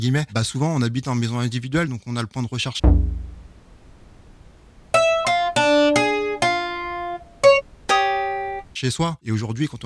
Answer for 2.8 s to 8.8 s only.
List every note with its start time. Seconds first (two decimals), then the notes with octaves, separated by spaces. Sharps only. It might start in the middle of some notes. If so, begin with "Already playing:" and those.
2.84 A#1 E2
4.94 E5
5.27 F4
5.56 D4
5.96 G#4
6.42 F4
7.44 C#5
7.89 G4 C#5 D#6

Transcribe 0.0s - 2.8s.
guillemets, bah souvent on habite en maison individuelle, donc on a le point de recherche